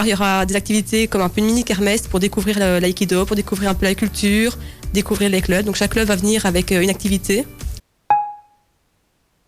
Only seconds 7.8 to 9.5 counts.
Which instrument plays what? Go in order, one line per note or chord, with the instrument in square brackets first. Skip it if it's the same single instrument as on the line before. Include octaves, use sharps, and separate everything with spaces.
[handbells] G#5